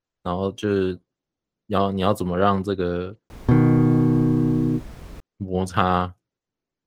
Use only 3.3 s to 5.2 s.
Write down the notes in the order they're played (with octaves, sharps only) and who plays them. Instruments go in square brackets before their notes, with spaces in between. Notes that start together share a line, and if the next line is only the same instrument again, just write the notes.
[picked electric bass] B2 D#3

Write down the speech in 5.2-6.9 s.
摩擦